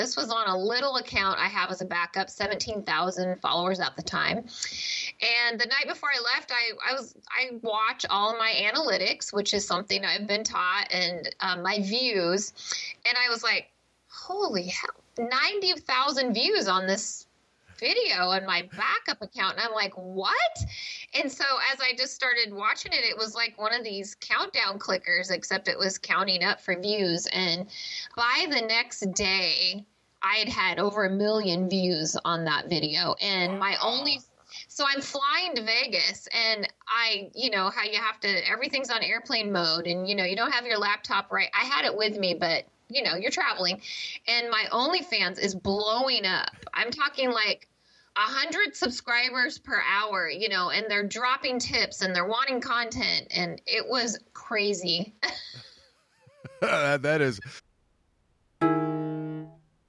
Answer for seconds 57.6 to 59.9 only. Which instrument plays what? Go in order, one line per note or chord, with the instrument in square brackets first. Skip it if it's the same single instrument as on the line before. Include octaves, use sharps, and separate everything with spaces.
[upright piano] D#3 [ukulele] E4 G#4